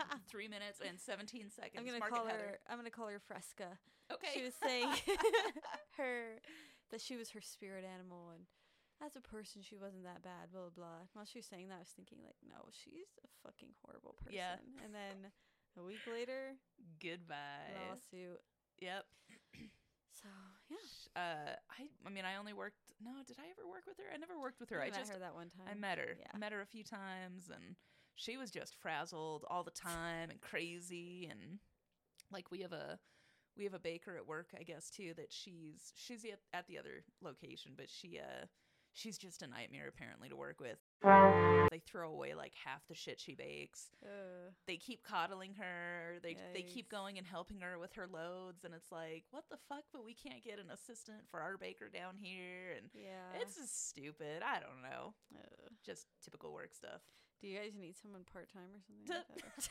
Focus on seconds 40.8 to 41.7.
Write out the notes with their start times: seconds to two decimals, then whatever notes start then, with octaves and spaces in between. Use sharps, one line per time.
41.05 G2 D3 F3 G3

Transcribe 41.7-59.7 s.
They throw away like half the shit she bakes. Uh, They keep coddling her. They they keep going and helping her with her loads, and it's like what the fuck? But we can't get an assistant for our baker down here, and yeah. it's just stupid. I don't know. Uh, Just typical work stuff. do you guys need someone part time or something?